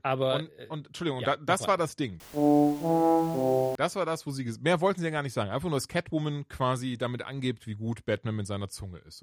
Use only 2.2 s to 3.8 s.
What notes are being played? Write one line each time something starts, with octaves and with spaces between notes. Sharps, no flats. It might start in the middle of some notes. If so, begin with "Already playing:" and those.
D3
E3
C3